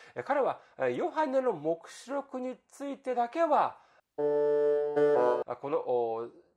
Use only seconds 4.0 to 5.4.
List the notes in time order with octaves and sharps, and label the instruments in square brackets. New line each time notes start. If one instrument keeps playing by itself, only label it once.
[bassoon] D3
D3
B2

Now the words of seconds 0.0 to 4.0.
彼はヨハネの目視録についてだけは、